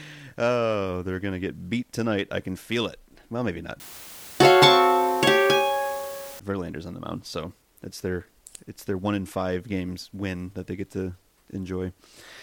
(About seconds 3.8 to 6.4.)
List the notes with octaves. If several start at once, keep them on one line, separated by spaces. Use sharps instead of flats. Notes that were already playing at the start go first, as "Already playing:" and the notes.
F#4 A4 C#5 F5
C4 A5 C#6
G4 C#5
G#5